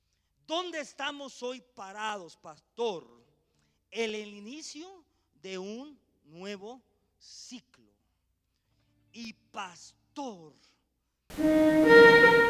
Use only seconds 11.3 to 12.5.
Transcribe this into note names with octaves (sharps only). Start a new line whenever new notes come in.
D#4
A#4